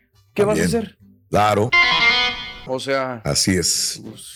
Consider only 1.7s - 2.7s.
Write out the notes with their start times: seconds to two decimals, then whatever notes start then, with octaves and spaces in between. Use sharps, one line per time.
1.73 F4
1.82 B3
1.91 E3
2.00 A#3
2.09 B3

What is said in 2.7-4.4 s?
O sea. Así es.